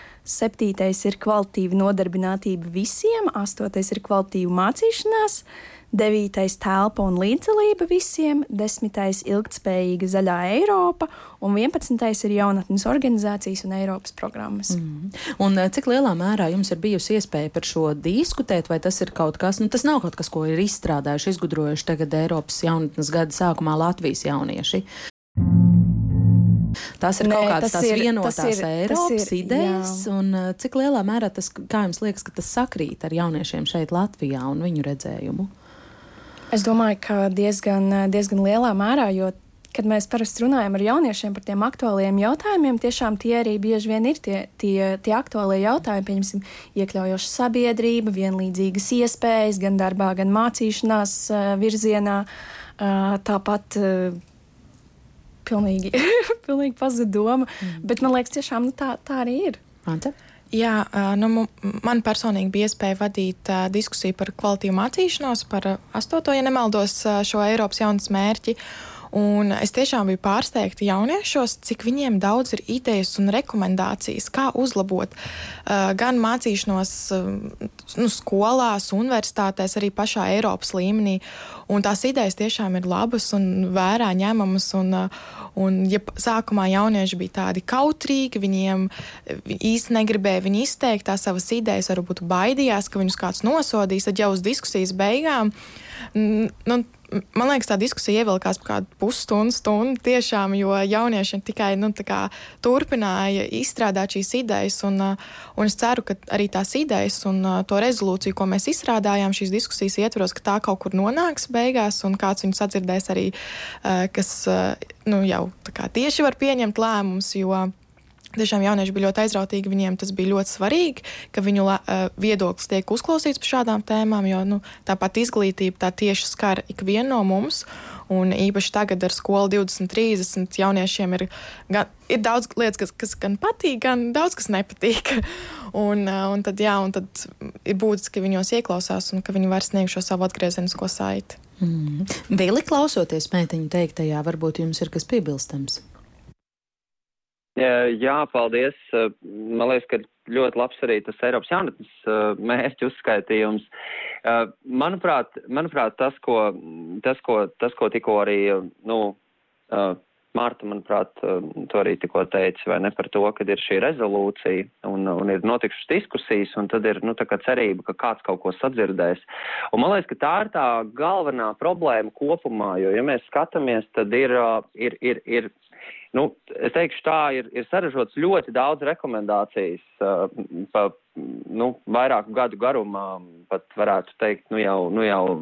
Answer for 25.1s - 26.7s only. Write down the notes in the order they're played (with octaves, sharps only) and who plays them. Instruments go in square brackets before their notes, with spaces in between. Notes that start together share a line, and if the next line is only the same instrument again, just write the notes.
[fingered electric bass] A2 F3 C4
A1
A2 F3 C4
A1